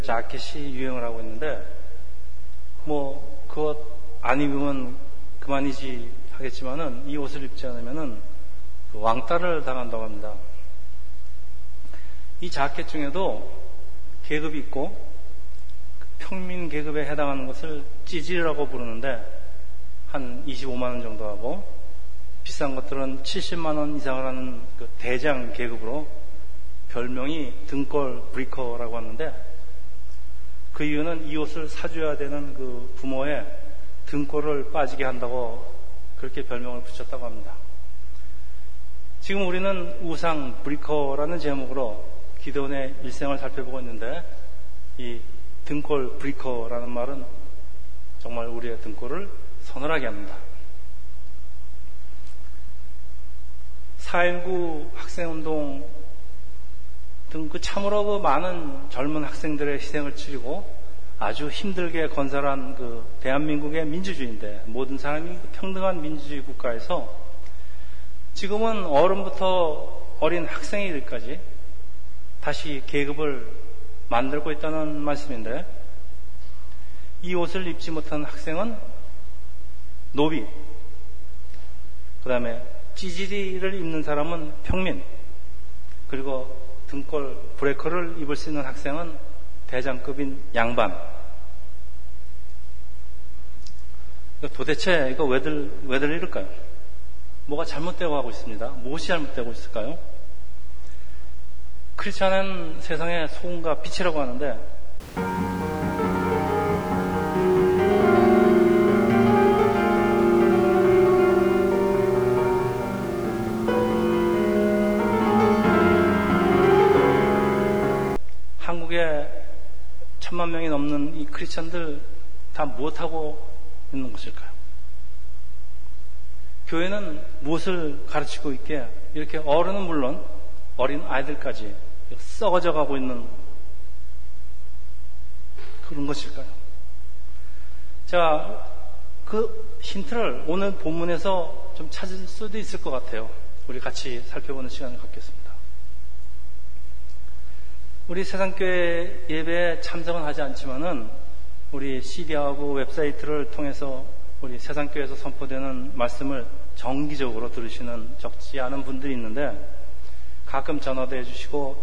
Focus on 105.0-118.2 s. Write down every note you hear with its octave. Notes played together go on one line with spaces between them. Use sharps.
F#2 A#4
F#2
D#3
F#2 A#4
A4
F#2
A#4
D#3
A4
D#3 G#4
F#2
F#2
D#3
F#3
F#2
G#3 G4
F#4
A#2 F4
F#4
G#3
F3
G#3
A#2
A#2 G4
G#4
A#2 G4
G#4
A#2
A4
G#3 F4
A#2
F3
G3 G4
F#4
G3 F4
F#4
B2
B2 F#4
F4
G3 F#4
G3
G3 A#4
B2
B2
B2 A#4
B2
G3
F3
A2
F3
A2 B4
F3
F3
G#3
G#3
G#3
A2 A#4
A4
A2
G#4
G#3 A4
F#2 F4
E4
G#3 F4
F3
F#2 F4
G4
F#4
C#3
G4
F3 G#4
A4
C#3 B4
G#3
G#3
G#3
C#3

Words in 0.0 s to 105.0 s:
자켓이 유행을 하고 있는데 뭐 그것 안 입으면 그만이지 하겠지만은 이 옷을 입지 않으면은 그 왕따를 당한다고 합니다. 이 자켓 중에도 계급이 있고 그 평민 계급에 해당하는 것을 찌질이라고 부르는데 한 25만 원 정도 하고 비싼 것들은 70만 원 이상을 하는 그 대장 계급으로 별명이 등골 브리커라고 하는데 그 이유는 이 옷을 사줘야 되는 그 부모의 등골을 빠지게 한다고 그렇게 별명을 붙였다고 합니다. 지금 우리는 우상 브리커라는 제목으로 기도원의 일생을 살펴보고 있는데 이 등골 브리커라는 말은 정말 우리의 등골을 서늘하게 합니다. 4.19 학생운동 등그 참으로 그 많은 젊은 학생들의 희생을 치르고 아주 힘들게 건설한 그 대한민국의 민주주의인데 모든 사람이 그 평등한 민주주의 국가에서 지금은 어른부터 어린 학생이들까지 다시 계급을 만들고 있다는 말씀인데 이 옷을 입지 못한 학생은 노비, 그 다음에 찌질이를 입는 사람은 평민, 그리고 등골 브레이커를 입을 수 있는 학생은 대장급인 양반. 도대체 이거 왜들, 왜들 이럴까요? 뭐가 잘못되고 하고 있습니다. 무엇이 잘못되고 있을까요? 크리스천은 세상의 소금과 빛이라고 하는데